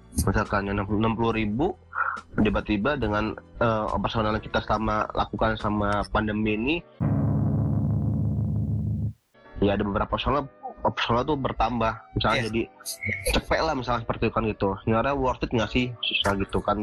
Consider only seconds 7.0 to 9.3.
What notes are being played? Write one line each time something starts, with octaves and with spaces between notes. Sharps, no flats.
A1 D#2 G#2 C#3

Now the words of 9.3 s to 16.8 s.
ya ada beberapa operasional operasional tuh bertambah misalnya Iya. jadi cepet lah misalnya seperti itu kan gitu sebenarnya worth it nggak sih susah gitu kan